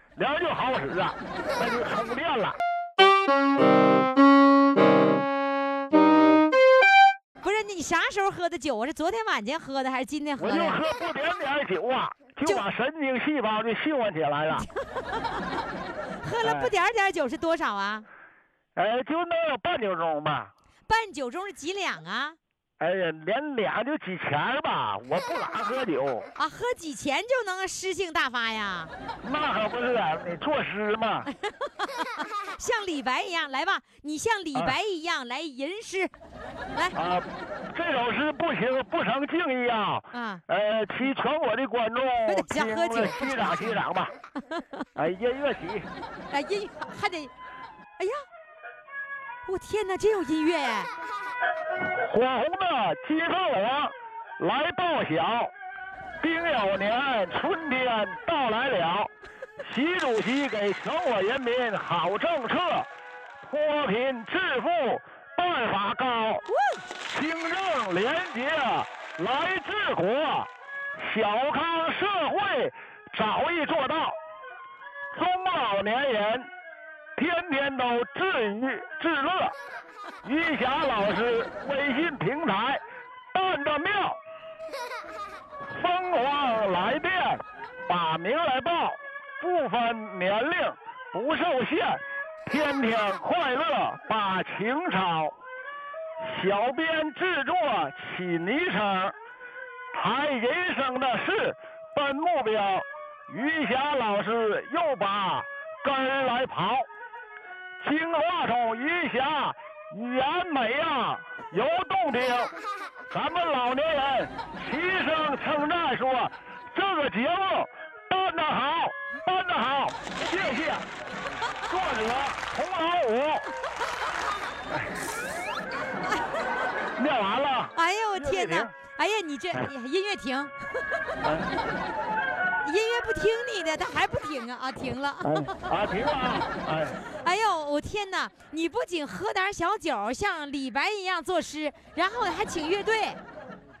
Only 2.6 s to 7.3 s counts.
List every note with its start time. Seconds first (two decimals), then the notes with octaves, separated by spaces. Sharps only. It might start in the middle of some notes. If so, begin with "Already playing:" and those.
Already playing: F5
2.99 G4
3.28 C#4
3.58 C3 D#3 G3 C4
4.17 C#4
4.75 C3 D#3 G3 C#4
5.05 C#4
5.93 G2 G3 D#4
6.52 C5
6.81 G5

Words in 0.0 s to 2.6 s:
凉就好使啊，那就充电了。